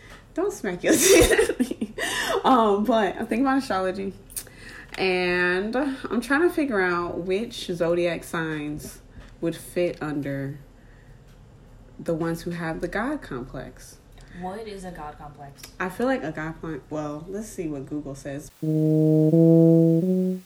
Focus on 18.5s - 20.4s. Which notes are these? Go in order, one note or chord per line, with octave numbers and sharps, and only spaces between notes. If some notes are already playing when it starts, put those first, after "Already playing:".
D#3
E3
F#3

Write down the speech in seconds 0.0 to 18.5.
Don't smack your teeth. um, but I'm thinking about astrology. And I'm trying to figure out which zodiac signs would fit under the ones who have the God complex. What is a god complex? I feel like a god complex. Well, let's see what Google says.